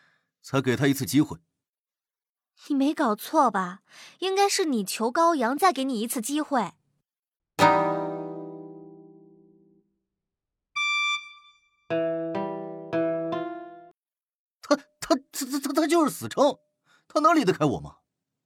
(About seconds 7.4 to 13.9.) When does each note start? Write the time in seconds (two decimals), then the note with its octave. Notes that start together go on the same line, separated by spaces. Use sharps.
7.59 E3 G3 B3 D#4
10.76 D6
11.90 E3
12.35 G3
12.93 E3
13.32 F4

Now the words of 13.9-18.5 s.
他他他他他他就是死撑，他能离得开我吗？”